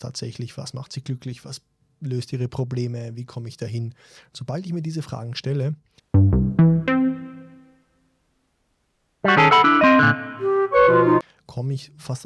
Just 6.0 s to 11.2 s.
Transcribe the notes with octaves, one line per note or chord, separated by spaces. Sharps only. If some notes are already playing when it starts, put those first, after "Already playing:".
G2
C2
E3
C4
G3 F#4
D#3 C#4 G#4 A4
A4 F#5 B5
D4 E4
C4 D#5
A#2 D3
G4
B4 C#5 C#6
B2 F3 F4
D#4